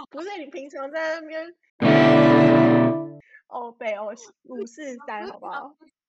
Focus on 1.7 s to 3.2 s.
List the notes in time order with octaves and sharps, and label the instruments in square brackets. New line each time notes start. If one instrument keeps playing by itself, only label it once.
[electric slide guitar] B2 C#4 [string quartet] D3 E5 [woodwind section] E4 D5